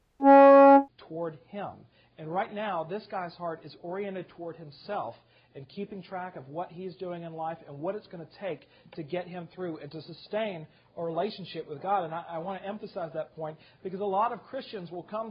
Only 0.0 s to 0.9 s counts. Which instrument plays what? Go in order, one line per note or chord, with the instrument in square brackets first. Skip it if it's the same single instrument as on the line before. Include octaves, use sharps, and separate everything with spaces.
[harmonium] C#4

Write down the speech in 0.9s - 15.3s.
toward Him. And right now, this guy's heart is oriented toward himself and keeping track of what he's doing in life and what it's going to take to get him through and to sustain a relationship with God. And I, I want to emphasize that point because a lot of Christians will come